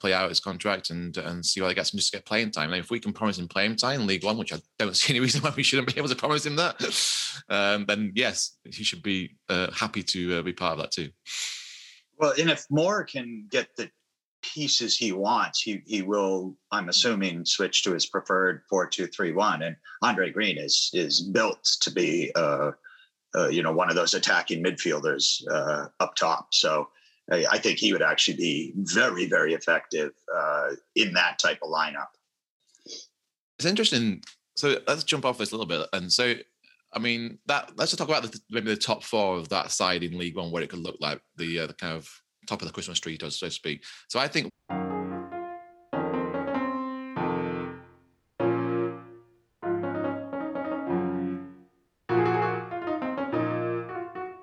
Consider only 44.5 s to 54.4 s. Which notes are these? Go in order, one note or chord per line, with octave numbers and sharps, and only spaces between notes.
F#2 D#3 F5
G#4
F4
F4
F2 D#3 C#4
C4
C#4
C#4
C4
F2 C3 D#3
A#2 F3 C#4
G#2 F3 F4
C#4
D#4
C#4
C#4
D#4
C#4
D#4
C#4
F#2 C#3 F3
A#2 F3 F#4
G#4
F#4
G#4
F#4
F4
F4
D#4
C4
C#4
A#2 F3 D#4
F#4
F4
F#4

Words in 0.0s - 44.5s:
play out his contract and and see what he gets and just get playing time. And if we can promise him playing time in League One, which I don't see any reason why we shouldn't be able to promise him that, um, then yes, he should be uh, happy to uh, be part of that too. Well, and if Moore can get the pieces he wants, he he will, I'm assuming, switch to his preferred four two three one. And Andre Green is is built to be uh, uh you know one of those attacking midfielders uh, up top. So I, think he would actually be very very effective uh, in that type of lineup. It's interesting. So let's jump off this a little bit. And so I mean, that let's just talk about the, maybe the top four of that side in League One, what it could look like. The uh, the kind of top of the Christmas tree, so to speak. So I think